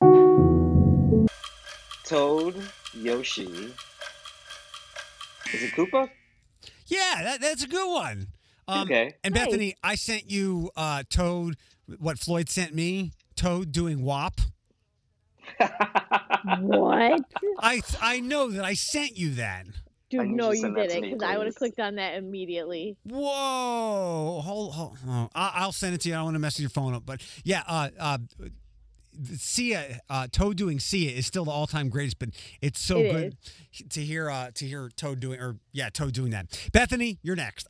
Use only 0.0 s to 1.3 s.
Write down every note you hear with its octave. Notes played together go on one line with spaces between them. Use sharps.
D#3 F#4
E2
F#1
A3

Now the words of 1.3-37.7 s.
Toad, Yoshi. Is it Koopa? Yeah, that, that's a good one. Um, Okay. And Nice. Bethany, I sent you uh, Toad, what Floyd sent me, Toad doing WAP. what? I I know that I sent you that. Dude, no, you to you send that to didn't, because I would have clicked on that immediately. Whoa! Hold, hold, I- I'll send it to you. I don't want to mess your phone up, but yeah, uh, uh, Sia, uh, Toad doing Sia is still the all-time greatest, but it's so It good to hear uh, to hear Toad doing or yeah, Toad doing that. Bethany, you're next.